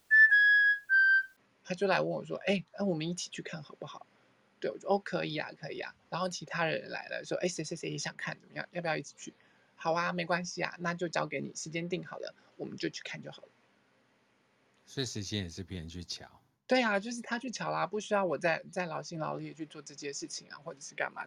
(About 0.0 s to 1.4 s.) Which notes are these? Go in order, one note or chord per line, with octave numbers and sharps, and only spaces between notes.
A6
G#6
G6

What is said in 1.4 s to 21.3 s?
他就来问我说：“哎，那我们一起去看好不好？”对，我说：“哦，可以啊，可以啊。”然后其他人来了，说：“哎，谁谁谁也想看，怎么样？要不要一起去？”好啊，没关系啊，那就交给你，时间定好了，我们就去看就好了。所以时间也是别人去瞧。对啊，就是他去瞧啦，不需要我再再劳心劳力去做这件事情啊，或者是干嘛？